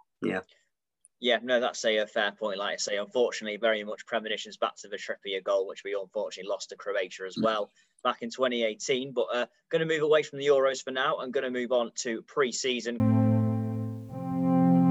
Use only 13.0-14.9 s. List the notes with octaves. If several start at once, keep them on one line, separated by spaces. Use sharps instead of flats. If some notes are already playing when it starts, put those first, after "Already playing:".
Already playing: A2 A3 C4
C3 F3 C4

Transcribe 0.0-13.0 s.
yeah. Yeah, no, that's a, fair point. Like I say, unfortunately, very much premonitions back to the Trippier goal, which we unfortunately lost to Croatia as well back in 2018. But uh, going to move away from the Euros for now and going to move on to pre-season.